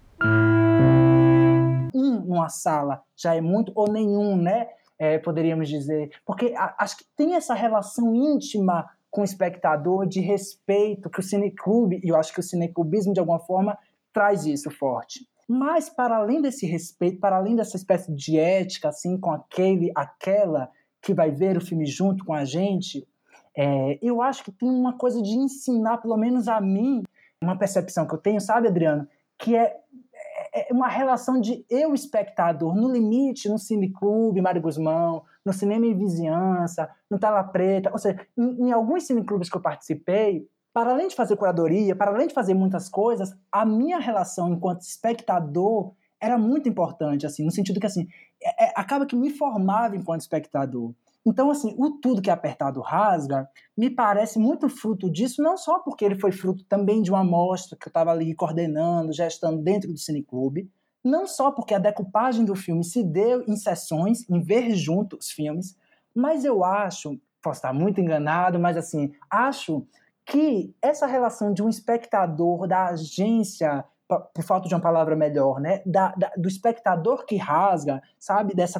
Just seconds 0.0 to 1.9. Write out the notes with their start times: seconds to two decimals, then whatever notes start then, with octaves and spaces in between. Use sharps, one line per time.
0.21 A2 E4 F6
0.79 C3